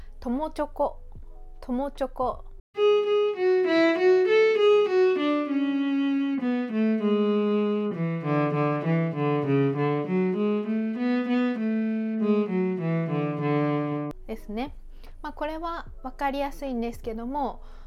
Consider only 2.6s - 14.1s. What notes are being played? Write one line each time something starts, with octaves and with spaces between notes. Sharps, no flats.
G#4
G#4
F#4
E4
F#4
A4
G#4
F#4
D4
C#4
B3
A3
G#3
E3
D3
D3
E3
D3
C#3
D3
F#3
G#3
A3
B3
B3
A3
G#3
F#3
E3
D3
D3